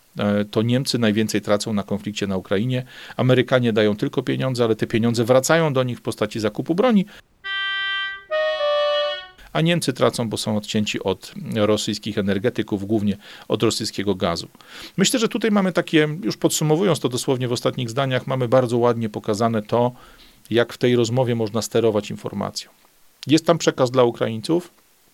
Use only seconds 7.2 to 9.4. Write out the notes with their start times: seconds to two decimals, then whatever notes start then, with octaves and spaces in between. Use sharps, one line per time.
7.45 G4
8.31 F#4 D#5
8.60 D5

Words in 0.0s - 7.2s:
e, to Niemcy najwięcej tracą na konflikcie na Ukrainie. Amerykanie dają tylko pieniądze, ale te pieniądze wracają do nich w postaci zakupu broni,